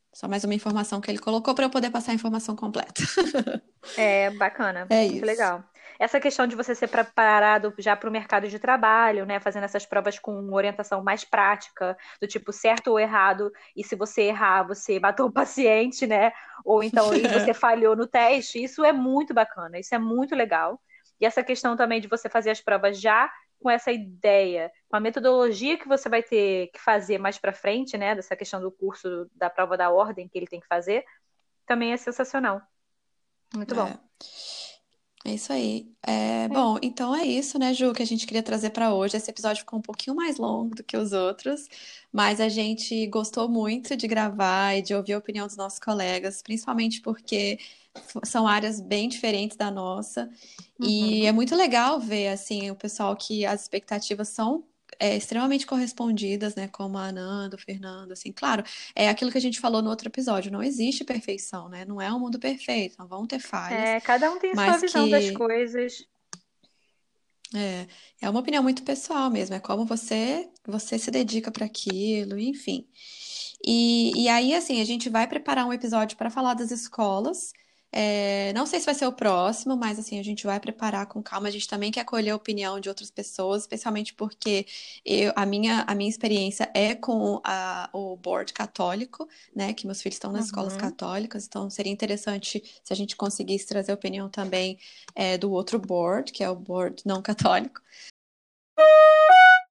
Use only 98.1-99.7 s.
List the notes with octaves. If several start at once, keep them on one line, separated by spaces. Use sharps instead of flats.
D#5
F#5